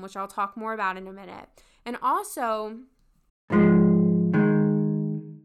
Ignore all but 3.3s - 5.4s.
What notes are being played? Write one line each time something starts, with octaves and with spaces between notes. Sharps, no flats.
G#2 F3 G#3
D#3 G#3